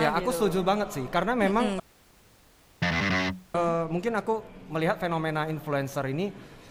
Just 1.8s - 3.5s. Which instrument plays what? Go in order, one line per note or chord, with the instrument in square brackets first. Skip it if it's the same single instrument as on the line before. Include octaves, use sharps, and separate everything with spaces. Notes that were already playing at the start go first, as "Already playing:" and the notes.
[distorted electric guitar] F2
E2
G2
F#2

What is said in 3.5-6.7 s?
uh, mungkin aku melihat fenomena influencer ini